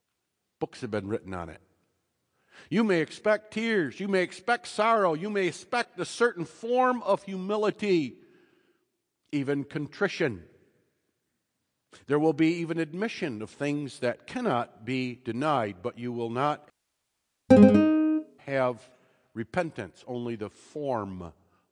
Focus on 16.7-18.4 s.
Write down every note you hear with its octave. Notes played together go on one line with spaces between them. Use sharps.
C4
G#3
C4
G#3
D#4